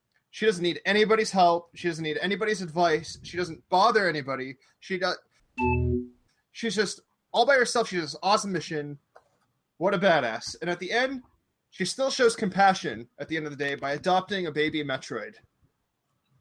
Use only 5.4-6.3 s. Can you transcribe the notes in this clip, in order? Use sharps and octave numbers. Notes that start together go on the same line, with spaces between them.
E2 B2 A5